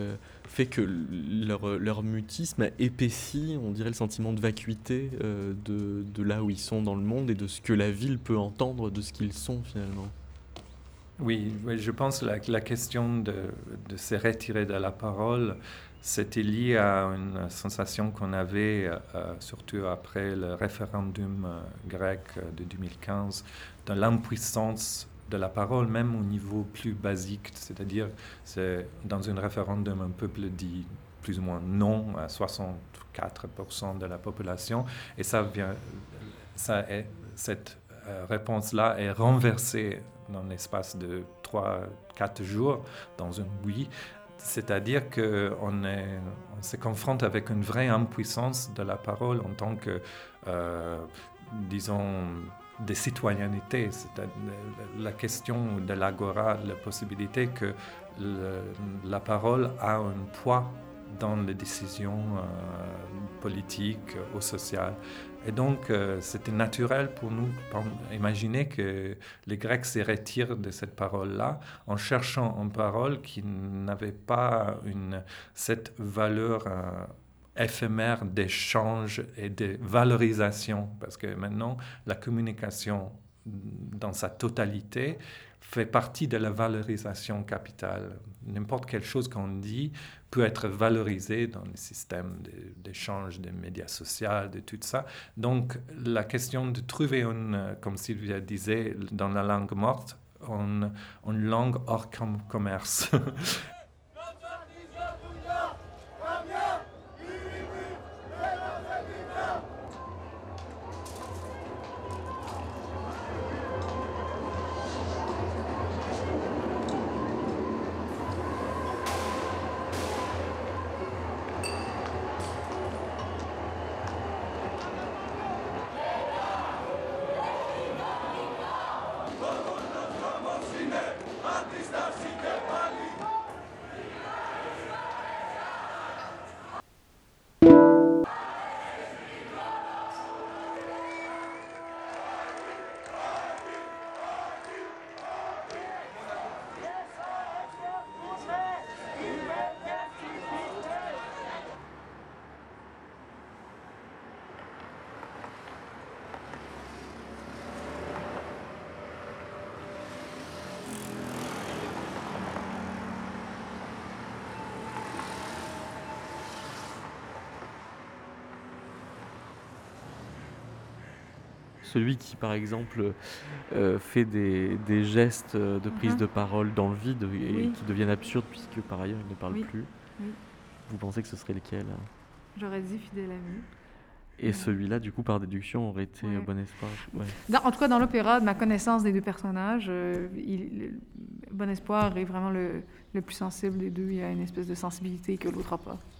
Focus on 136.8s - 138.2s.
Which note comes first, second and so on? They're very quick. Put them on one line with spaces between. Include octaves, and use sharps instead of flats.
E4 B4 D4